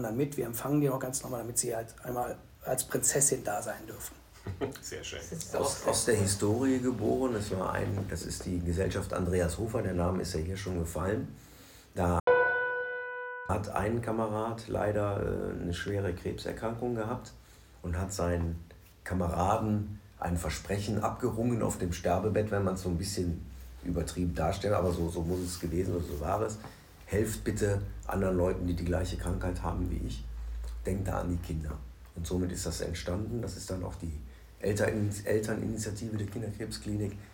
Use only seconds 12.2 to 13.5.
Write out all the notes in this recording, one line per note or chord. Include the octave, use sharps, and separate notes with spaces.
B4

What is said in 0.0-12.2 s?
dann mit, wir empfangen die auch ganz normal, damit sie halt einmal als Prinzessin da sein dürfen. Sehr schön. Aus, aus, der Historie geboren. Das, war ein, das ist die Gesellschaft Andreas Hofer, der Name ist ja hier schon gefallen. Da